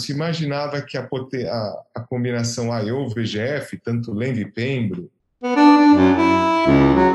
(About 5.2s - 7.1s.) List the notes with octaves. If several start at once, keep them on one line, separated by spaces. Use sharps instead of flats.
B3
D4
D4
F#2
E4
C#2
F#3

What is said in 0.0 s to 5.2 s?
se imaginava que a, a, a combinação IO-VGF, tanto Lenv-Pembro,